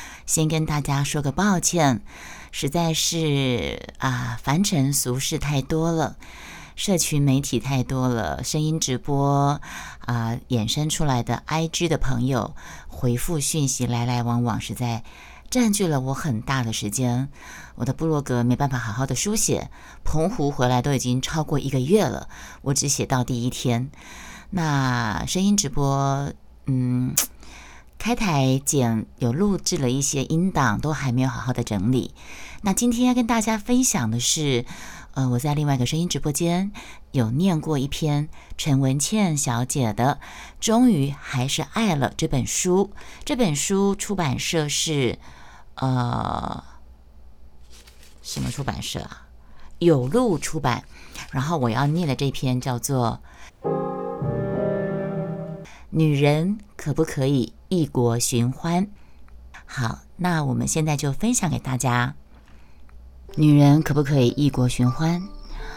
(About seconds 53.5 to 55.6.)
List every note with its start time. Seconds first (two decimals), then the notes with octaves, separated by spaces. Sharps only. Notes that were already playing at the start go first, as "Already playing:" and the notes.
53.64 D#3 F#3 C4 G#4
54.21 A#1 D#2 B2 D3 G3
54.53 B2 D#3 E3 G#4 C5 D#5